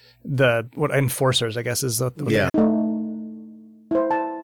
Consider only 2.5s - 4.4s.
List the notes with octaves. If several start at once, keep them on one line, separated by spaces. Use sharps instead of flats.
A3 D#4
E4 C5
A5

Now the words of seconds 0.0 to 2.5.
the what enforcers i guess is what Yeah.